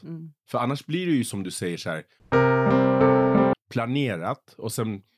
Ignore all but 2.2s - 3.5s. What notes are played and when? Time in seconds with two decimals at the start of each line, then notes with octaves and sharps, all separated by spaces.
2.32 C3 A#4
2.66 G3 C4
3.00 C3 A4
3.35 G3 C4